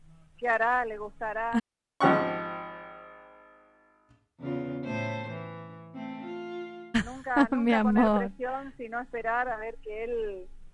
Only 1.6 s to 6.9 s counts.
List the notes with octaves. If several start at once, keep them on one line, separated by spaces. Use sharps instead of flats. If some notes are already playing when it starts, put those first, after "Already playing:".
G#1 F3 G4 F#5 C#6
E2 C#3 F4
A2 A3 C5
E3
A3 C4
F4